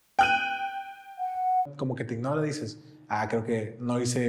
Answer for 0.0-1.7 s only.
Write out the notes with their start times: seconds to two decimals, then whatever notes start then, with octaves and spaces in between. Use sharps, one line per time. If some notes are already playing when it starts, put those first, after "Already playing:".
0.19 G5 F#6 D#7
1.19 F#5